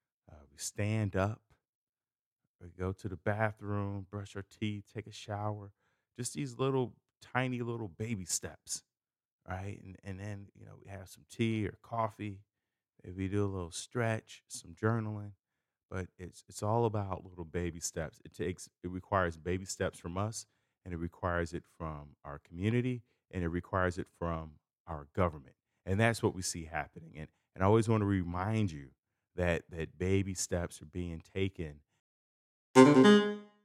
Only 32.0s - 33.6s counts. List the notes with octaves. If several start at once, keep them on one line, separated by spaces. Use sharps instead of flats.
C3
D3
C3
G#3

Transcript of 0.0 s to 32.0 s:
uh, we stand up, we go to the bathroom, brush our teeth, take a shower, just these little tiny little baby steps, right? And and then you know we have some tea or coffee, maybe do a little stretch, some journaling, but it's it's all about little baby steps. It takes it requires baby steps from us, and it requires it from our community, and it requires it from our government, and that's what we see happening. And and I always want to remind you that that baby steps are being taken,